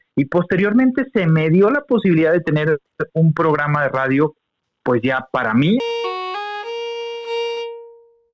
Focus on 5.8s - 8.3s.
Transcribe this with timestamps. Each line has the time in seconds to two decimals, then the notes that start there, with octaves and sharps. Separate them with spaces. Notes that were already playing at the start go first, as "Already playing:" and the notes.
Already playing: A#4
6.05 F#4
6.34 G#4
6.65 A#4
7.26 A#4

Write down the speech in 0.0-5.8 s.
y posteriormente se me dio la posibilidad de tener un programa de radio pues ya para mí.